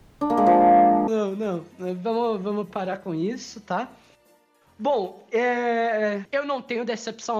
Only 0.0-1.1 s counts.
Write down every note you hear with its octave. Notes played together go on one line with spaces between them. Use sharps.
D4
A#3
G#3
F3